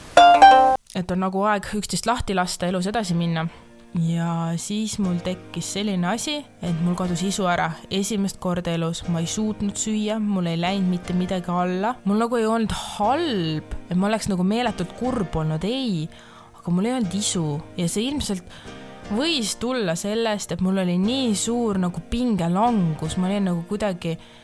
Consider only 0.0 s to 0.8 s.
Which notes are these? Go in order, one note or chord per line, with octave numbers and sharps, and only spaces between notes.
D3 F5
D3
G5
C4